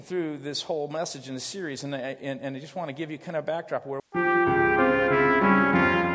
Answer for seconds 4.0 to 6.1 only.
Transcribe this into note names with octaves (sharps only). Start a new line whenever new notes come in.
F3 G4
C#2 G4
C4 F4
C#3 E4
G3 C#4
F2 F4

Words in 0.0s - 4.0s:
through this whole message in the series, and I, and, and I just want to give you kind of backdrop where